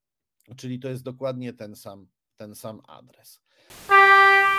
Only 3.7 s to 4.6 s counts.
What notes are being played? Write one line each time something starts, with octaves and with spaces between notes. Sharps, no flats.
G4